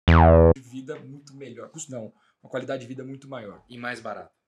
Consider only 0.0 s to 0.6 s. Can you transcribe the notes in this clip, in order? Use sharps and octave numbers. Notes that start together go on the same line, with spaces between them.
E2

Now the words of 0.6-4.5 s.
de vida muito melhor. Custo não, uma qualidade de vida muito maior. E mais barato.